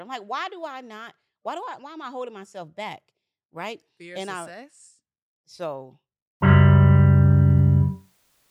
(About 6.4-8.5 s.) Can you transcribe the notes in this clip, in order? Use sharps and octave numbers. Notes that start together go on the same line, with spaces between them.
C#2 F#2 G3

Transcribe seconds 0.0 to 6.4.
I'm like, why do I not? Why do I why am I holding myself back? Right? Fear and I- success. So